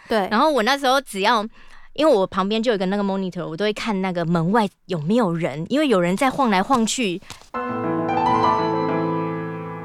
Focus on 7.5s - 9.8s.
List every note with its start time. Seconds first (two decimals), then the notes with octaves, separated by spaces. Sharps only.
7.54 B3 C6 E6
7.69 A2
7.84 E3
7.99 E3
8.09 G5
8.13 B3 A5
8.26 A2 B5
8.34 C6
8.43 A3 B5 D6
8.59 E3
8.74 C4
8.89 E3